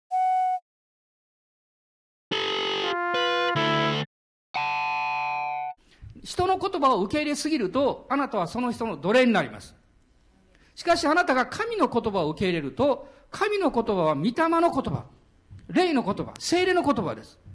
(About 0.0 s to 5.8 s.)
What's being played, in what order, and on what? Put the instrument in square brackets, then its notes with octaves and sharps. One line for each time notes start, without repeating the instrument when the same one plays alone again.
[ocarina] F#5
[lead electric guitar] G4 A4
[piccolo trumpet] F4
[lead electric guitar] B4
[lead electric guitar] D2 A4 [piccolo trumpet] E4
[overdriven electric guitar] F#5 A5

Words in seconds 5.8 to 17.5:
人の言葉を受け入れすぎると、あなたはその人の奴隷になります。しかしあなたが神の言葉を受け入れると、神の言葉は御霊の言葉、霊の言葉、精霊の言葉です。